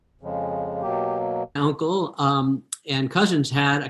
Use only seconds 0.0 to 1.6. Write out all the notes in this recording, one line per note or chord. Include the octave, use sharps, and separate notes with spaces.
F2 C#3 F3 G#3
B2 F#3 A#3 G4